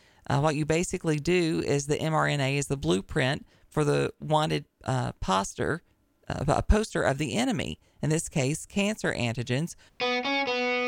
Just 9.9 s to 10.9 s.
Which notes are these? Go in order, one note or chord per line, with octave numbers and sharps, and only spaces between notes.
B3
C#4
B3